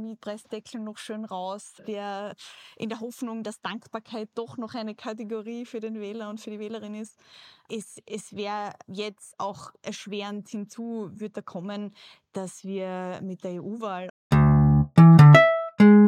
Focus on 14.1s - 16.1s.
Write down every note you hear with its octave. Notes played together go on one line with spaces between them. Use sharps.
D2
E3
D3
E5
G#3